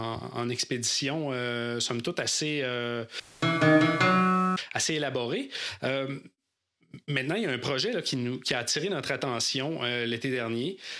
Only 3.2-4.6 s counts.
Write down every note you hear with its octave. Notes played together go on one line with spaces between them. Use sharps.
E3
D#3
E3
F#3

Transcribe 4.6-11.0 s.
assez élaboré. Maintenant, il y a un projet là, qui, nous, qui a attiré notre attention euh, l'été dernier.